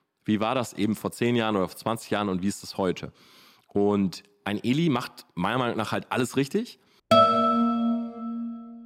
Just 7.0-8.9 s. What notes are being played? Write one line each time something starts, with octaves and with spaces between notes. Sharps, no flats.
A#3 E5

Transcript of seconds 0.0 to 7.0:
wie war das eben vor 10 Jahren oder vor 20 Jahren und wie ist das heute? Und ein Eli macht meiner Meinung nach halt alles richtig,